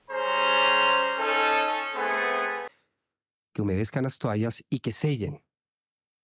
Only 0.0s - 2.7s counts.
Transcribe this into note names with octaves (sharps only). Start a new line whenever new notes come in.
G3 C#4 G#4 C5 A#5
C#4 D#4 A4
A3 B3 C4 G#4